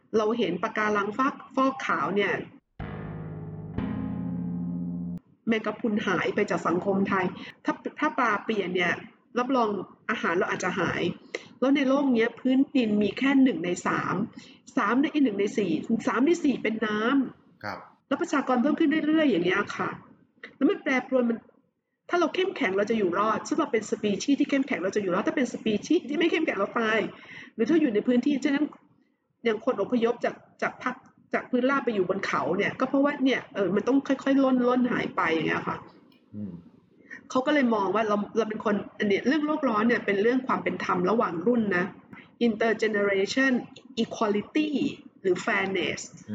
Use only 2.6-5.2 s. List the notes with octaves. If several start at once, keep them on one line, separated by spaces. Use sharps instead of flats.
G#1 F2
F2 B2 G#3 C4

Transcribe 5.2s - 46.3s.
แมงกะพรุนหายไปจากสังคมไทยถ้าถ้าปลาเปลี่ยนเนี่ยรับรองอาหารเราอาจจะหายแล้วในโลกนี้พื้นดินมีแค่หนึ่งในสามสามในหนึ่งในสี่สามในสี่เป็นน้ำครับ แล้วประชากรเพิ่มขึ้นเรื่อยๆอย่างนี้ค่ะแล้วมันแปรปรวนมันถ้าเราเข้มแข็งเราจะอยู่รอดถ้าเราเป็นสปีชีส์ที่เข้มแข็งเราจะอยู่รอดถ้าเป็นสปีชีส์ที่ไม่เข้มแข็งเราตายหรือถ้าอยู่ในพื้นที่ฉะนั้นอย่างคนอพยพจากจากพักจากพื้นราบไปอยู่บนเขาเนี่ย ก็เพราะว่าเนี่ยเออมันต้องค่อยๆล้นล้นหายไปอย่างเงี้ยค่ะเขาก็เลยมองว่าเราเราเป็นคนอันนี้เรื่องโลกร้อนเนี่ยเป็นเรื่องความเป็นธรรมระหว่างรุ่นนะ intergeneration equality หรือ fairness